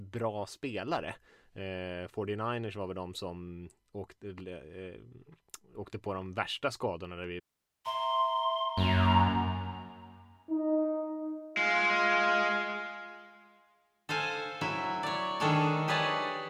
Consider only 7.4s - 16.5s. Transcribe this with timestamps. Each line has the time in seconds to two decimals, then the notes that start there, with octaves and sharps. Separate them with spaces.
7.86 E5 A#5 C6
8.78 F#2 A#3 A#5
10.51 D#4
11.57 G#3 F4
14.09 A4 C5 F5 G#5
14.61 F#3 E4 E5
15.03 C#5 D5
15.40 D#3 G#3 D4 A4 C#5 D5
15.88 G4 G#4 B4 C#5 D5 A5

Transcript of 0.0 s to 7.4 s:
bra spelare. Eh, 49ers var väl de som åkte, eh, åkte på de värsta skadorna där vi